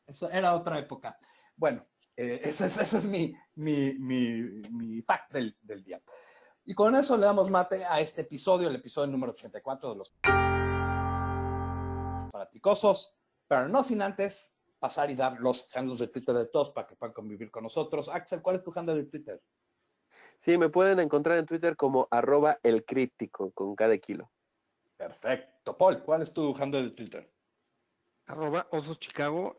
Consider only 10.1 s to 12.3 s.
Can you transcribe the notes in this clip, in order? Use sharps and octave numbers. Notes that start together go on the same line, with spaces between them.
F1 G4 F6 A#6 D7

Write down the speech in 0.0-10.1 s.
Eso era otra época. Bueno, eh, ese, es, ese, es, mi, mi, mi, mi fact del, del, día. Y con eso le damos mate a este episodio, el episodio número 84 de Los